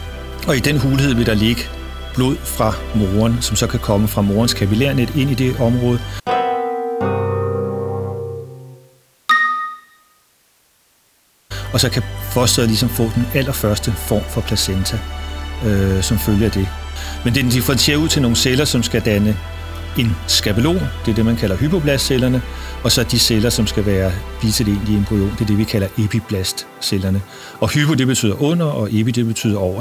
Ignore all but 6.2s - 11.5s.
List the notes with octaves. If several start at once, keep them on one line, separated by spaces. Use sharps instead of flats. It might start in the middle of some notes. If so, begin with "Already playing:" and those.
B3 C4 A#4 E5
G2 C3 F#4 D#6
D#6 A#6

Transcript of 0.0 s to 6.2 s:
og i den hulhed vil der ligge blod fra moren, som så kan komme fra morens kapillærnet ind i det område,